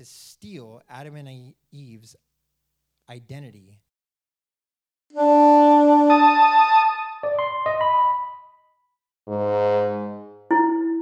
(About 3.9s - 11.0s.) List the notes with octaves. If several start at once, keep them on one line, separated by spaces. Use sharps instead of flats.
D4
A5 D#6
D5
C6
D#5
B5
G#2
E4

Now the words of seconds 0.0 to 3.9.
steal Adam and Eve's identity